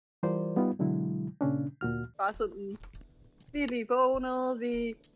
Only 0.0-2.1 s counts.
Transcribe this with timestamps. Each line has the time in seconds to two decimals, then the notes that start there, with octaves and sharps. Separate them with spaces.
0.23 E3 G3 F4 A#4 C5 D5
0.56 G3 B3 D#4 F4
0.79 B2 D3 F#3 G#3 E4
1.41 A#2 C#3 C#4 D4
1.81 D2 A#2 F#4 F6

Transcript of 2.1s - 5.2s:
Bare sådan, vi er lige vågnet, vi